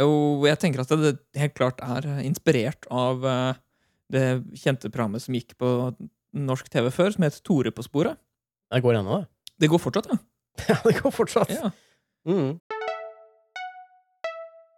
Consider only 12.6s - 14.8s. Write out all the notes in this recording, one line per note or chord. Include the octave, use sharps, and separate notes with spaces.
A4
F#5
E5
F#5
E5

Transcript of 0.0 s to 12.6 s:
jo Jeg tenker at det helt klart er inspirert av eh, det kjente programmet som gikk på norsk TV før, som het Tore på sporet. Det går ennå, det. Det går fortsatt, ja. Ja, det går fortsatt. ja. Mm.